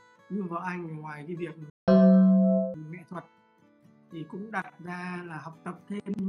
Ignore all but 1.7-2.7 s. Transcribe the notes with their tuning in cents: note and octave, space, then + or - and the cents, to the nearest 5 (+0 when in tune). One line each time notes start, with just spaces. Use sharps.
F#3 +35 C5 +0 E5 +0